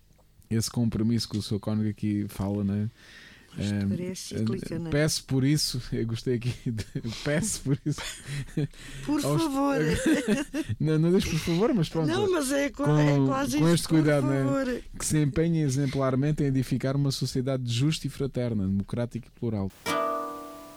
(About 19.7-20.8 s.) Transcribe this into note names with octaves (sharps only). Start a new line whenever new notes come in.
B3 D4 E4 A#4